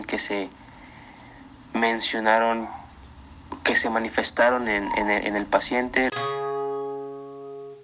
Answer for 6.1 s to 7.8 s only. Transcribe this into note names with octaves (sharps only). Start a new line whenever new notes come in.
C#3 G#4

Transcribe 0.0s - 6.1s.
que se mencionaron que se manifestaron en, en, el, paciente,